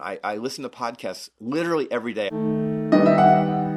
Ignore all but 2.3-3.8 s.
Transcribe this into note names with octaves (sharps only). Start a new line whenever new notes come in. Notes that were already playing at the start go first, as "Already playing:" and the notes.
Already playing: D#3 A3
D#3 G3 B3 D#5
E5
F#5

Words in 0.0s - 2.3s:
I, I listen to podcasts literally every day.